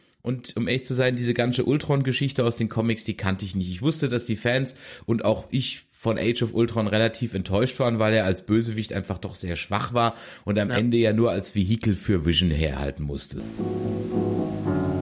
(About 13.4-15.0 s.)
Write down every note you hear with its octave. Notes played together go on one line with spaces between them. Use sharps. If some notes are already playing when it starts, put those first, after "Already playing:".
Already playing: A1
G#2 F3 B3 F#4
A1
G#2 F3 B3 F#4
G#1
F#2 D3